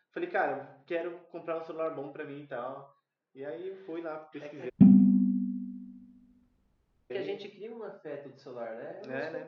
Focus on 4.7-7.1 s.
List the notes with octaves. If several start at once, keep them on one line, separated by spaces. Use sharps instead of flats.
G3 B3 C4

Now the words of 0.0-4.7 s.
Falei, cara, quero comprar um celular bom pra mim e tal. E aí eu fui lá, É, pesquisei.